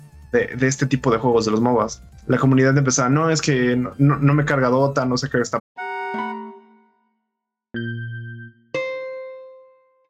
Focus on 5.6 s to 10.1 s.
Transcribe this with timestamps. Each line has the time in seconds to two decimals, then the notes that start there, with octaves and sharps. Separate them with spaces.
5.78 G4 F#5 A#5
6.14 A3 B5
7.74 A#2 G6
8.74 C5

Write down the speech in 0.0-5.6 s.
de, este tipo de juegos, de los MOBAs. La comunidad empezaba, no, es que no, no, me carga Dota, no sé qué está